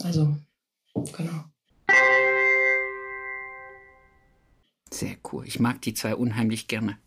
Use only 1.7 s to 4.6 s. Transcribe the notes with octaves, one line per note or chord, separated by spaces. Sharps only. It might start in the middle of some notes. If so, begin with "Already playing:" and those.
G4 C5